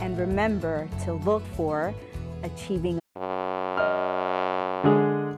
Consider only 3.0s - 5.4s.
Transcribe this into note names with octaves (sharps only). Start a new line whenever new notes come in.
F#2
D#5 F6
D3 G#3 G#4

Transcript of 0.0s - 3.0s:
And remember to look for Achieving